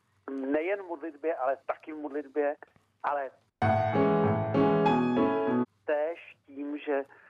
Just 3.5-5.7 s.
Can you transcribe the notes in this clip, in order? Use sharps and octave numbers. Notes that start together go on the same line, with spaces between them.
A2 F#5
E3 G#3 C#4
A2
E3 G#3 C#4
B2 G#5
A3 C#4 E4
B2